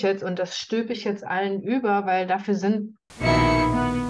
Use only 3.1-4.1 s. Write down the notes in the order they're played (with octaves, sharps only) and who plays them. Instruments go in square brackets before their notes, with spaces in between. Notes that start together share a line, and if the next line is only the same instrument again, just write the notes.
[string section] A#1 B2 D#3 D#4 E4 C#7
B3